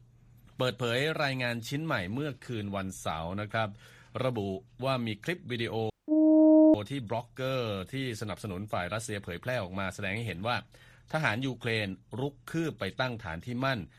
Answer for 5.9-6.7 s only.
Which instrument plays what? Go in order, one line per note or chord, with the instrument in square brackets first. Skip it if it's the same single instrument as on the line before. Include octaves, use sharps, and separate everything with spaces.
[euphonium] D#4